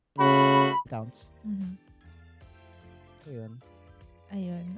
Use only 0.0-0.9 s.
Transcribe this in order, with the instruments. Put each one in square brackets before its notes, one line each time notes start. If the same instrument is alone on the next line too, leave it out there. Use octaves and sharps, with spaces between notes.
[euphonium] C#3 [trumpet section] A3 F#4 [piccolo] B5